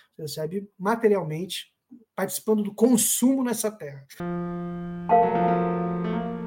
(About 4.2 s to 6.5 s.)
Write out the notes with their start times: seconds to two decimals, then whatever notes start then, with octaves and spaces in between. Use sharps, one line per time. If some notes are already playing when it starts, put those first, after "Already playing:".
Already playing: F3
5.09 A3 A#4 F5 A5
5.23 F#3
5.35 F3
5.48 F3
6.04 A3
6.13 A#3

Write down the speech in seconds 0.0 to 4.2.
Você recebe materialmente participando do consumo nessa terra.